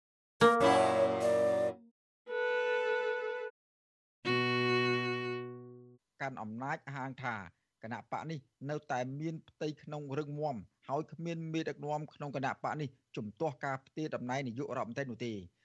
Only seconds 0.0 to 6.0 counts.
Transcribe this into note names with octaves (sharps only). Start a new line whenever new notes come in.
A#3 A#4
F#2 A#2 E4 C#5
D5
A4 B4
B2 F#4